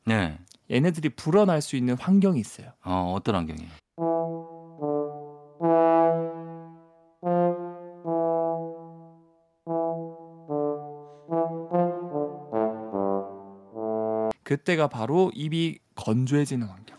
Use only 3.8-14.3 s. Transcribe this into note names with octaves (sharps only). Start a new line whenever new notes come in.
E3
D3
E3
F3
E3
E3
D3
E3
F3
D3
A2
G2
A2